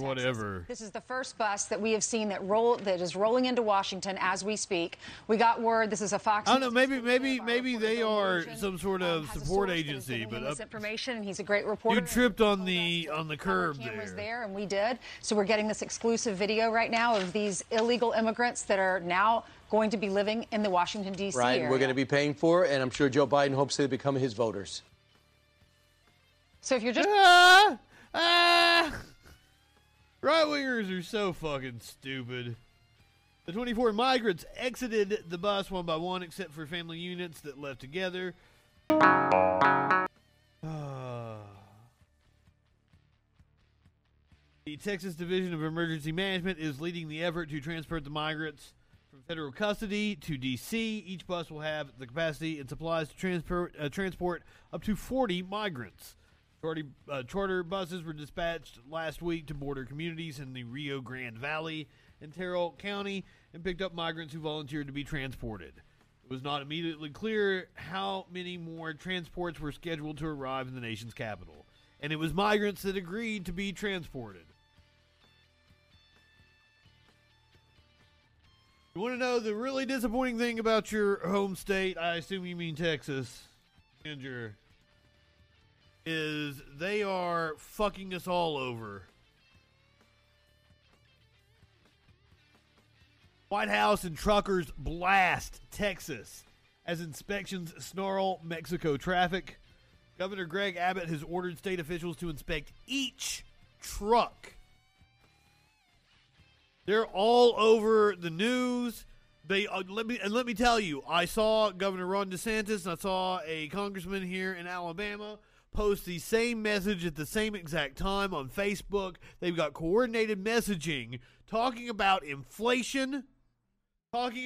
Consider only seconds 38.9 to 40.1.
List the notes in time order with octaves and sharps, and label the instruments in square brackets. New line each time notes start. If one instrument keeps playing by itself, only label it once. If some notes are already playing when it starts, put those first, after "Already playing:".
Already playing: [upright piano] D#4
[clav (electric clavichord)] C#3 F#3
F#2
C#3 F#3
F#3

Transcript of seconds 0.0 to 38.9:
Texas. whatever. This is the first bus that we have seen that roll that is rolling into Washington as we speak. We got word. This is a Fox. I don't know. Maybe maybe maybe they are Melugin, some sort um, of has a support source that is agency, but this up, information, and he's a great reporter. you tripped on the on the have our curb cameras there. there, and we did. So we're getting this exclusive video right now of these illegal immigrants that are now going to be living in the Washington D.C. Right, area. we're going to be paying for it, and I'm sure Joe Biden hopes they become his voters. So if you're just Ah, ah. Right wingers are so fucking stupid. The 24 migrants exited the bus one by one, except for family units that left together.